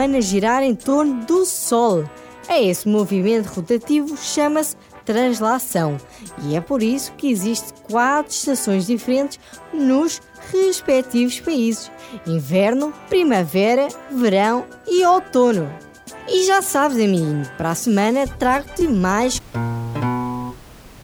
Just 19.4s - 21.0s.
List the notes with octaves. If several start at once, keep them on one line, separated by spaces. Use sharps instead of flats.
A#2
D3
B2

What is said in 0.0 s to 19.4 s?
ano a girar em torno do Sol. A esse movimento rotativo chama-se translação e é por isso que existem quatro estações diferentes nos respectivos países: inverno, primavera, verão e outono. E já sabes, amiguinho, para a semana trago-te mais